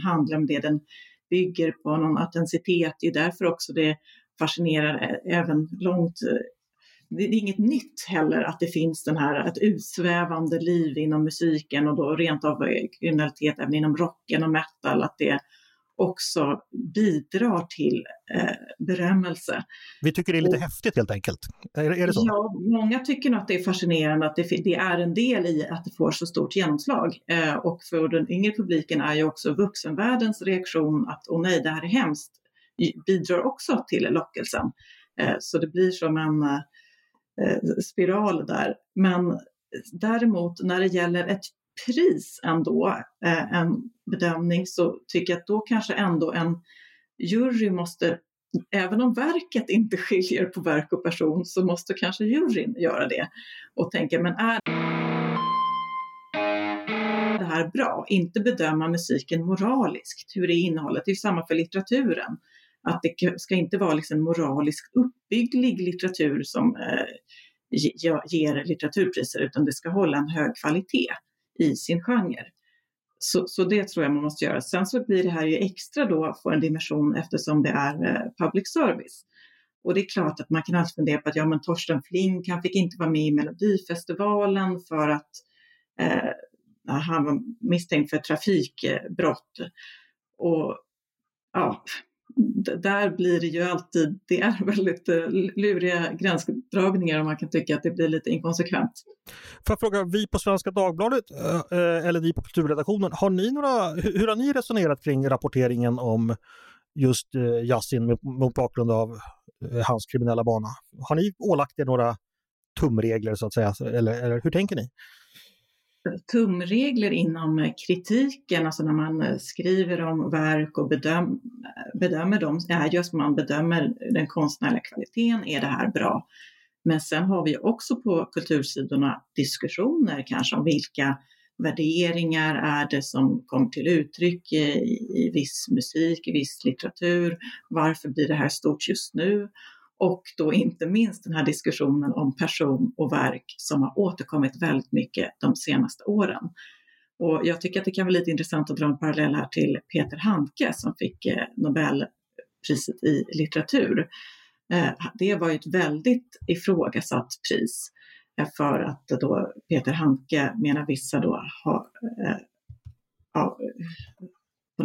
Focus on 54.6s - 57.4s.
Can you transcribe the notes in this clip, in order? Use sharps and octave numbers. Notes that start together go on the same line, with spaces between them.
E3 A#3
C6
D#4 G#4
A3 G#4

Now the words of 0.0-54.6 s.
handlar om det den bygger på, någon autenticitet. Det är därför också det fascinerar även långt det är inget nytt heller att det finns den här, ett utsvävande liv inom musiken och då rent av kriminalitet även inom rocken och metal, att det också bidrar till eh, berömmelse. Vi tycker det är lite och, häftigt helt enkelt. Är, är, det så? Ja, många tycker nog att det är fascinerande att det, det, är en del i att det får så stort genomslag. Eh, och för den yngre publiken är ju också vuxenvärldens reaktion att åh nej, det här är hemskt, bidrar också till lockelsen. Eh, så det blir som en eh, Eh, Eh, spiral där. Men däremot när det gäller ett pris ändå, eh, en bedömning, så tycker jag att då kanske ändå en jury måste Även om verket inte skiljer på verk och person så måste kanske juryn göra det och tänka, men är